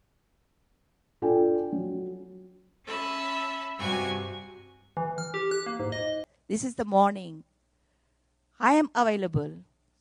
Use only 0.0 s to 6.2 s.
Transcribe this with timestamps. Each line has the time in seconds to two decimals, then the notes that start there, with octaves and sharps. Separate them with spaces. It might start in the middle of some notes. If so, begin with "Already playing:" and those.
1.22 D4 F4 A4 G5 G#5
1.72 F#3
2.85 C#4 E5 A5 B5
3.77 G2 C3 F#4 G#5 C#6
4.97 E3
5.18 F6
5.34 G4
5.51 F#6
5.66 A#3
5.80 G#2
5.92 D#5